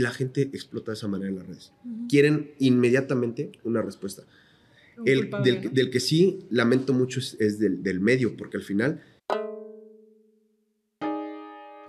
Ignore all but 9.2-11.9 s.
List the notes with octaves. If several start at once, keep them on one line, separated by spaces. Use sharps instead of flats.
G#3 A3
D#4 G#4 D5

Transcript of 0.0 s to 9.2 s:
la gente explota de esa manera en las redes. Quieren inmediatamente una respuesta. El, del, que sí lamento mucho es, del, medio, porque al final